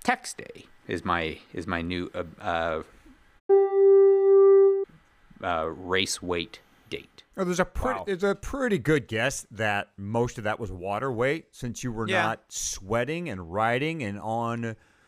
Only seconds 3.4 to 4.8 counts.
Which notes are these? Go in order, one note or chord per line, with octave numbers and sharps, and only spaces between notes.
G4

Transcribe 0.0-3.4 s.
Tax day is my is my new uh, uh,